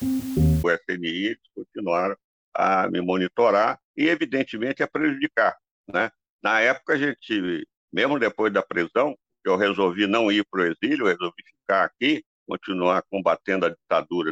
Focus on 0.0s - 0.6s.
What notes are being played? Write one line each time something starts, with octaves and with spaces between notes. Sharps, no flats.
C4
C4
D#2